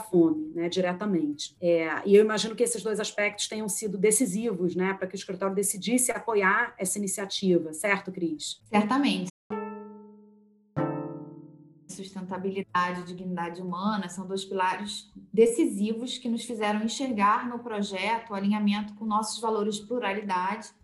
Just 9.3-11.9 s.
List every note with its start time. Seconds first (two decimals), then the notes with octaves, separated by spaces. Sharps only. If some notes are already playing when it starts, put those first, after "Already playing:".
9.50 G#3 A4
10.77 D3 E3 C4 D#4 A4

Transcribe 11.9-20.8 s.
sustentabilidade e dignidade humana são dois pilares decisivos que nos fizeram enxergar no projeto o alinhamento com nossos valores de pluralidade